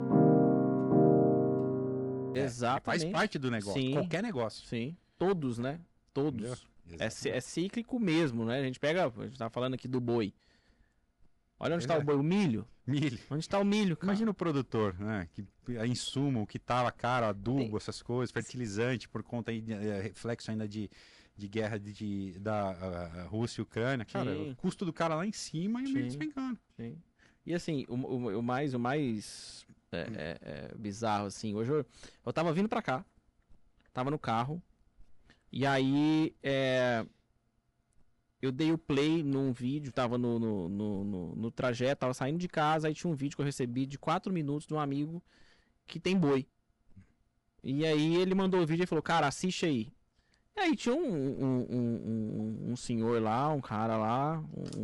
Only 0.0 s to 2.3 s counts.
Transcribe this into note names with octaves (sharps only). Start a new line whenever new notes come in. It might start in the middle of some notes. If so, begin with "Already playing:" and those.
Already playing: C3 G3 A#3
C3 D#3 G3 A#3
C3 D#3 G3 A#3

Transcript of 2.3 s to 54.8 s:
É, exatamente. faz parte do negócio, Sim. qualquer negócio. Sim, todos, né? Todos. É, é cíclico mesmo, né? A gente pega, a gente tá falando aqui do boi. Olha onde está o boi, o milho. Milho. Onde está o milho, cara? Imagina o produtor, né? Que a insumo, o que tava caro, adubo, Tem- essas coisas, fertilizante, por conta aí, de, é, reflexo ainda de, de guerra de, de- da Rússia e Ucrânia. Cara, Sim. o custo do cara lá em cima e o Sim. milho despencando. Sim. E assim, o, o- o mais, o mais é, é, é, bizarro, assim, hoje eu, eu tava vindo pra cá, tava no carro, e aí é, eu dei o play num vídeo, tava no, no, no, no- no trajeto, tava saindo de casa, aí tinha um vídeo que eu recebi de 4 minutos de um amigo que tem boi. E aí ele mandou o vídeo e falou, cara, assiste aí. E aí tinha um, um, um, um- senhor lá, um cara lá,